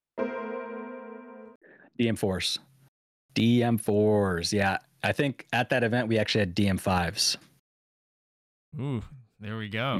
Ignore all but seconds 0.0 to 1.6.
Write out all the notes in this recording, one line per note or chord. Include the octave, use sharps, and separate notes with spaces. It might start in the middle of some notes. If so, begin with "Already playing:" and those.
A3 B3 A#4 C5